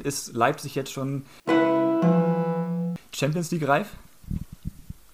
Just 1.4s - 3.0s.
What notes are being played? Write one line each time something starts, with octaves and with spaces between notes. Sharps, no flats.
C#2 E4 B4 F#5
E3 F3